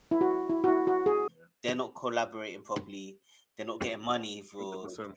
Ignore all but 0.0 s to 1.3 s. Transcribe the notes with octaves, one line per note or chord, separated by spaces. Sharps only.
E4
F#4
E4
F#4
E4
F#4
G#4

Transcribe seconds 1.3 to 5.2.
they're not collaborating properly. They're not getting money for the 100%.